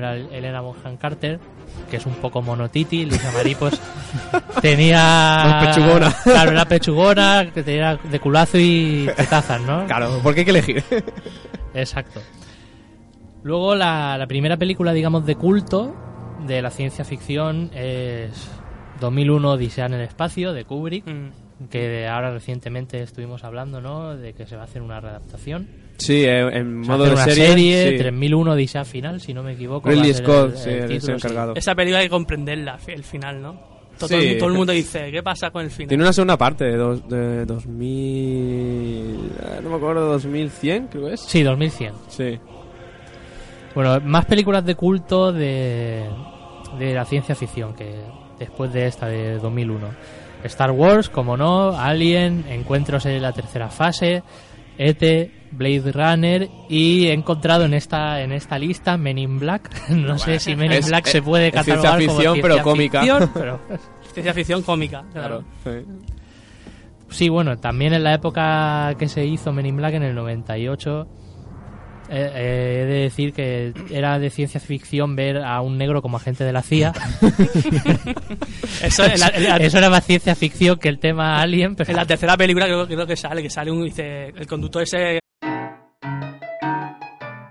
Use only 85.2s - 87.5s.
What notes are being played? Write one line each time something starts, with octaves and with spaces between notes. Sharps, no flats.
B2 F#3 A3 C4 D#4 E5
F#2 C#3
D#5
E5
D3 F#3 B3 D#4 F#5
G#5
G#5
B2 G#3 D5